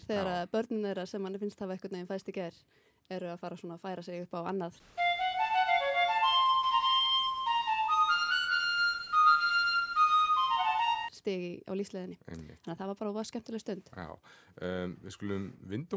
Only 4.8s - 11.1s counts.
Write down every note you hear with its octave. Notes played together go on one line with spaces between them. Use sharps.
F5
F#5
A5
F#5
F5
C#5
F5
A5
C6
C6
A#5
C6
A#5
A5
D#6
F6
F#6
F6
D#6
F6
F6
D#6
C6
A#5
F#5
A5
A#5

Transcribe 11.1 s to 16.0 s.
stegi á lísleðinni þannig að það var bara óvað skemmtileg stund. Já, um, við skulum vinda